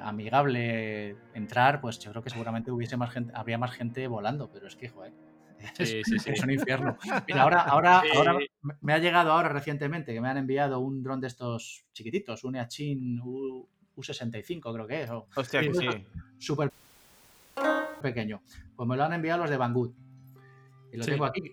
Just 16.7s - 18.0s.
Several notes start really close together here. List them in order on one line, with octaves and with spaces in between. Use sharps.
C#4 F3 D#4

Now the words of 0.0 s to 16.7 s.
amigable entrar, pues yo creo que seguramente hubiese más gente, habría más gente volando, pero es que, joder. Sí, sí, sí. Es un infierno. Mira, ahora, ahora, ahora me ha llegado ahora recientemente que me han enviado un dron de estos chiquititos, un Eachin U, 65 creo que es. Hostia, que sí. Súper